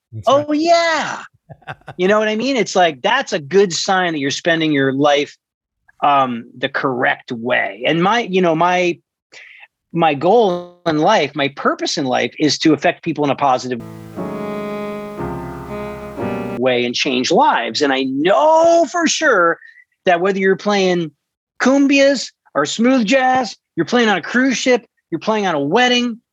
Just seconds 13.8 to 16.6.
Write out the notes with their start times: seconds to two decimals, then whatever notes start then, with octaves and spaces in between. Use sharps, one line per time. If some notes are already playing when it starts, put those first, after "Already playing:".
Already playing: A2 E3 A3
14.16 D#3 F#3 G#3 A3 C#4
15.17 C#2 C3 F3
15.68 G#3
16.17 B2 F#3 G3 A#3 C#4